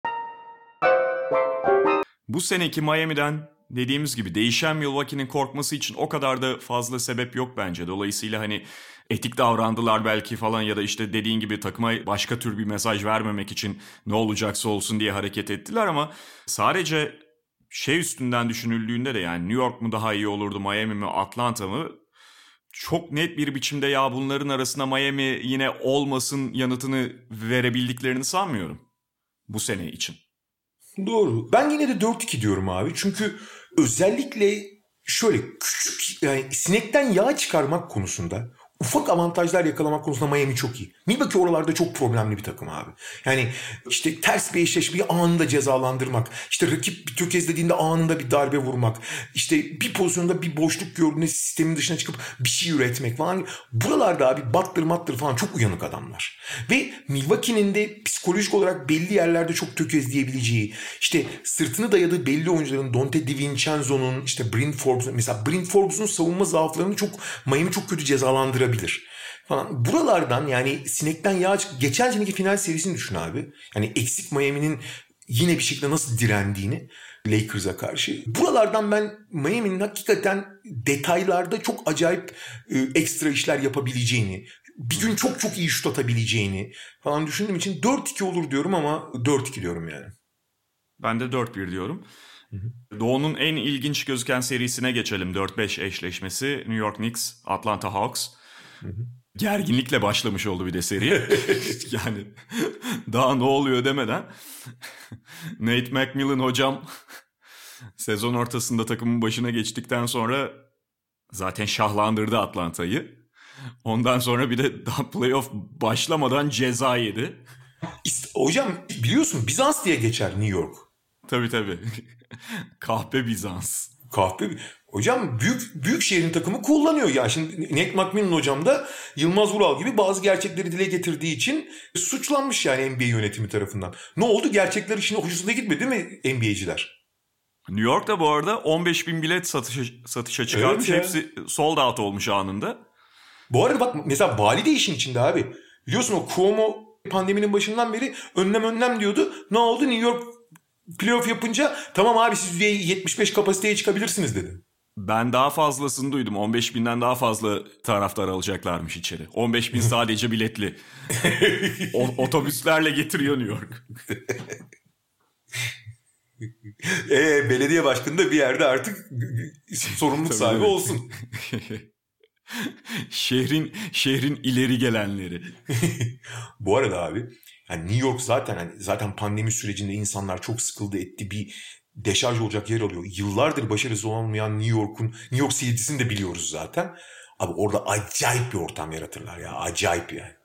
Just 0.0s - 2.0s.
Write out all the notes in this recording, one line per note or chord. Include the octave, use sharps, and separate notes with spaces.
A#5
C5 D#5 E5 F#5 D6 E6
A4 C5 E5 A#5 C6 D6
G4 C#5 F5 G5
D#4 A5 A#5 C6 D#6 E6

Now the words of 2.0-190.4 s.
bu seneki Miami'den dediğimiz gibi değişen Milwaukee'nin korkması için o kadar da fazla sebep yok bence. Dolayısıyla hani etik davrandılar belki falan ya da işte dediğin gibi takıma başka tür bir mesaj vermemek için ne olacaksa olsun diye hareket ettiler ama sadece şey üstünden düşünüldüğünde de yani New York mu daha iyi olurdu Miami mi Atlanta mı çok net bir biçimde ya bunların arasında Miami yine olmasın yanıtını verebildiklerini sanmıyorum bu sene için. Doğru. Ben yine de 4-2 diyorum abi. Çünkü özellikle şöyle küçük yani sinekten yağ çıkarmak konusunda ufak avantajlar yakalamak konusunda Miami çok iyi. Milwaukee oralarda çok problemli bir takım abi. Yani işte ters bir eşleşmeyi anında cezalandırmak. işte rakip bir tökezlediğinde anında bir darbe vurmak. işte bir pozisyonda bir boşluk gördüğünde sistemin dışına çıkıp bir şey üretmek falan. Buralarda abi battır mattır falan çok uyanık adamlar. Ve Milwaukee'nin de psikolojik olarak belli yerlerde çok tökezleyebileceği, işte sırtını dayadığı belli oyuncuların Dante DiVincenzo'nun, işte Bryn Forbes'un mesela Bryn Forbes'un savunma zaaflarını çok Miami çok kötü cezalandırabilir falan. Buralardan yani sinekten yağ çık. Geçen seneki final serisini düşün abi. Yani eksik Miami'nin yine bir şekilde nasıl direndiğini Lakers'a karşı. Buralardan ben Miami'nin hakikaten detaylarda çok acayip e, ekstra işler yapabileceğini, bir gün çok çok iyi şut atabileceğini falan düşündüğüm için 4-2 olur diyorum ama 4-2 diyorum yani. Ben de 4-1 diyorum. Doğu'nun en ilginç gözüken serisine geçelim. 4-5 eşleşmesi New York Knicks, Atlanta Hawks. Gerginlikle başlamış oldu bir de seri. yani daha ne oluyor demeden. Nate McMillan hocam sezon ortasında takımın başına geçtikten sonra zaten şahlandırdı Atlanta'yı. Ondan sonra bir de daha playoff başlamadan ceza yedi. Hocam biliyorsun Bizans diye geçer New York. Tabii tabii. Kahpe Bizans. Kahpe Hocam büyük büyük şehrin takımı kullanıyor ya. Şimdi Nate McMillan hocam da Yılmaz Vural gibi bazı gerçekleri dile getirdiği için suçlanmış yani NBA yönetimi tarafından. Ne oldu? Gerçekler işine hoşuna gitmedi değil mi NBA'ciler? New York'ta bu arada 15 bin bilet satışa, satışa çıkarmış. Evet Hepsi sold out olmuş anında. Bu arada bak mesela vali de işin içinde abi. Biliyorsun o Cuomo pandeminin başından beri önlem önlem diyordu. Ne oldu? New York playoff yapınca tamam abi siz %75 kapasiteye çıkabilirsiniz dedi. Ben daha fazlasını duydum. 15 binden daha fazla taraftar alacaklarmış içeri. 15 bin sadece biletli. o, otobüslerle getiriyor New York. e, belediye başkanı da bir yerde artık sorumluluk sahibi olsun. şehrin şehrin ileri gelenleri. Bu arada abi yani New York zaten hani zaten pandemi sürecinde insanlar çok sıkıldı etti bir deşarj olacak yer alıyor. Yıllardır başarısı olmayan New York'un New York City'sini de biliyoruz zaten. Abi orada acayip bir ortam yaratırlar ya. Acayip yani.